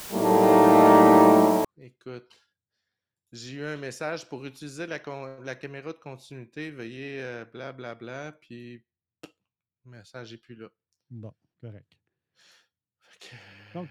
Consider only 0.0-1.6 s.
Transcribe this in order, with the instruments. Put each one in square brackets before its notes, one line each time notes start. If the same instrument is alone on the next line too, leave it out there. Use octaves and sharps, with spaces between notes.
[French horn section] A2 F#3 G3 A3 A#3 D#4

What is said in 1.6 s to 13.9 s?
Écoute. J'ai eu un message pour utiliser la, caméra de continuité. Veuillez euh, blablabla. Puis. Le message n'est plus là. Bon, correct. Donc,